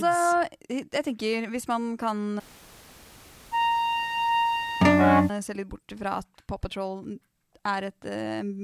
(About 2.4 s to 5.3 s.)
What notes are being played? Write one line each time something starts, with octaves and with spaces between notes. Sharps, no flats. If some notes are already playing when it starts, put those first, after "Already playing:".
A#5
F#2 D4
G#3 C#4 F#4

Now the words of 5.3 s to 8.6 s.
se litt bort fra at Paw Patrol er et, eh,